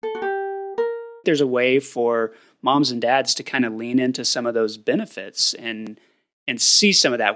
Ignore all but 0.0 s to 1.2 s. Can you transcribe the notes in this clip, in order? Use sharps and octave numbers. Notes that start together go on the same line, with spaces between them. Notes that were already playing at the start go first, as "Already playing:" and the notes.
A4
F#4
G4
A#4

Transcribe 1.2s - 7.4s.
there's a way for moms and dads to kind of lean into some of those benefits and and see some of that,